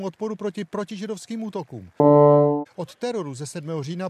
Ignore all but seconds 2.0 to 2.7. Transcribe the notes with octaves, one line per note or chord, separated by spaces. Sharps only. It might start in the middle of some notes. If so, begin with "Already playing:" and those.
Already playing: D3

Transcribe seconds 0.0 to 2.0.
odporu proti protižidovským útokům.